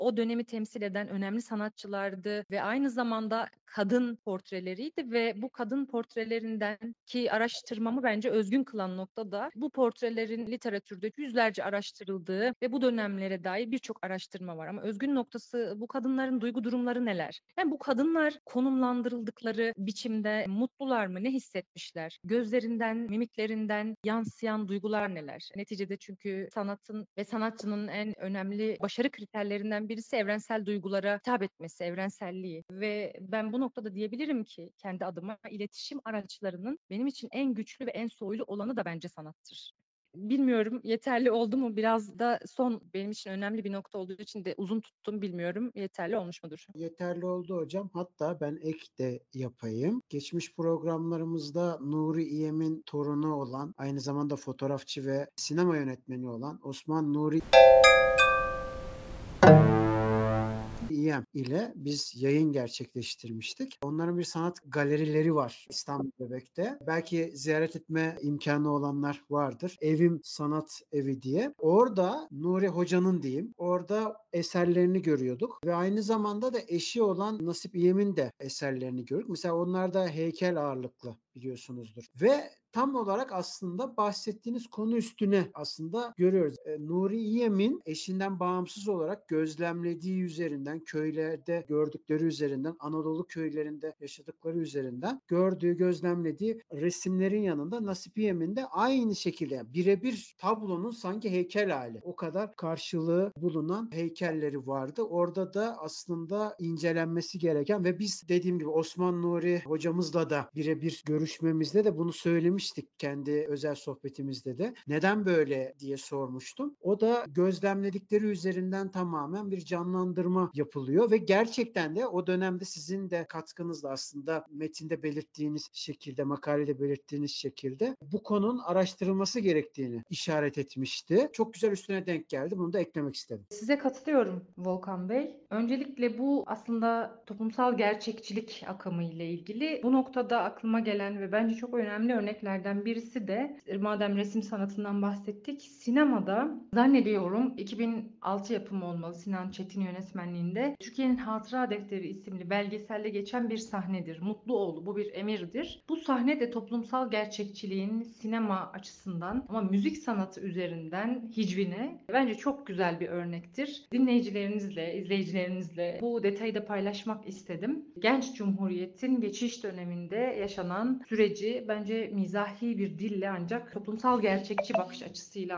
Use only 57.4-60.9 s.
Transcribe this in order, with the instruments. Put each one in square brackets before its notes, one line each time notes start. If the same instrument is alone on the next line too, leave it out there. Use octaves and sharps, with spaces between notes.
[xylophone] C5 C#5 E5 G5 A5
D#6 G#6 C7 D7
D6 G6 D#7
[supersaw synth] A2 [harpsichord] D#3 F#3